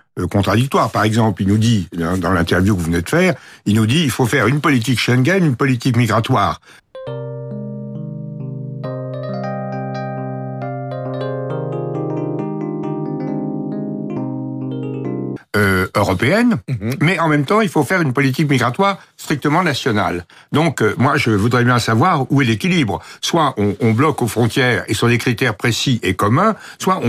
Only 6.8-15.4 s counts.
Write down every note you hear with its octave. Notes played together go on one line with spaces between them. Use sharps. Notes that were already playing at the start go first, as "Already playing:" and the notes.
C5
C3 A#4 D5
G#3
D#3
C3
C3 C5 D#5
D5
D#5
G3 F5
D#5 G5
C3 G5
D#5 G5
C3
C3 D5 F5
C5 D#5
C3
D5
G#4 C5
D#3 G4 A#4
F4 G#4
D#3 D#4 G4
D#4
D4 F4
G#3 D#4 G4
D4 F4
D3 D#4 G4
C4
C4
G#3 D4
G#3
F4
C3 C4 D#4
C3
A#4
G#4
G4
G3 D4 F4